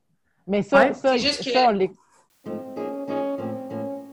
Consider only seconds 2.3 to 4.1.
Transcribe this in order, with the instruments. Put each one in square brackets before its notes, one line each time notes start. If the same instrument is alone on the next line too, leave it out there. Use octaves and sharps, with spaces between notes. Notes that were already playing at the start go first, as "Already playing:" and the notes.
[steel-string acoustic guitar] G#2 F3 A3 [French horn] C4
[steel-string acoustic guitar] F3 A#3 D#4 G#4 [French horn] C#4
[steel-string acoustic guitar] F3 A#3 D#4 G#4 [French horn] C#4
[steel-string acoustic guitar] A2 F3 A#3 [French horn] C4
[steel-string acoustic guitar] A2 F3 A#3 [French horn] C#4